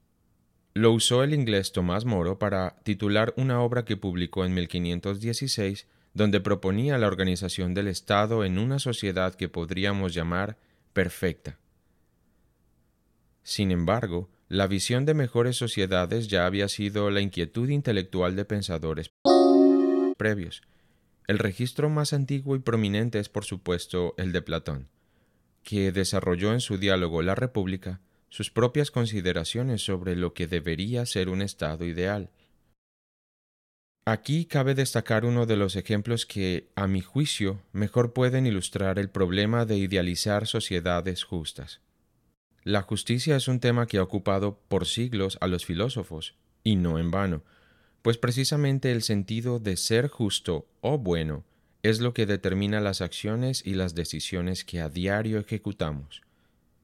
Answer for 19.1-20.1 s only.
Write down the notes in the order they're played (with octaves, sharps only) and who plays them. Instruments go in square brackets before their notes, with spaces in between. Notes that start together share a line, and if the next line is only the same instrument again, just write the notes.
[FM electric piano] C#4 F4 F#4 D#5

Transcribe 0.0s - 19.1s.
Lo usó el inglés Tomás Moro para titular una obra que publicó en 1516 donde proponía la organización del Estado en una sociedad que podríamos llamar perfecta. Sin embargo, la visión de mejores sociedades ya había sido la inquietud intelectual de pensadores